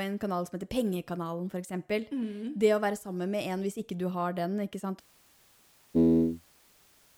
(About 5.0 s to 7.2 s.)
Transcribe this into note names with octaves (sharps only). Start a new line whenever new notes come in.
E2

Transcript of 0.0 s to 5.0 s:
en kanal som heter Pengekanalen, for eksempel. Det å være sammen med en hvis ikke du har den, ikke sant?